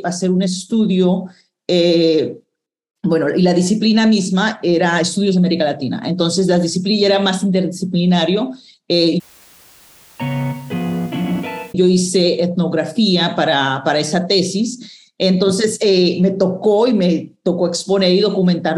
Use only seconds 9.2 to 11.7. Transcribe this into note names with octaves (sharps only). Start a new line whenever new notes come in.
C#3 B3 C#5 A#5
F3 B3 G#4 B4
F3 F#3 B3 C#4 D4 E4
A#4 B4 E5 A5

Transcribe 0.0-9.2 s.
hacer un estudio eh, bueno, y la disciplina misma era estudios de América Latina. Entonces, la disciplina era más interdisciplinario. Eh,